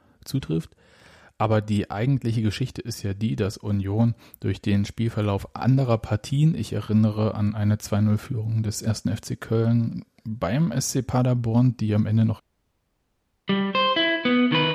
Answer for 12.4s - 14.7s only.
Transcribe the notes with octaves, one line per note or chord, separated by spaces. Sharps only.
G3
C5
E4
B3
D#3 B4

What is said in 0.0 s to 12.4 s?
zutrifft. Aber die eigentliche Geschichte ist ja die, dass Union durch den Spielverlauf anderer Partien, ich erinnere an eine 2-0-Führung des ersten FC Köln beim SC Paderborn, die am Ende noch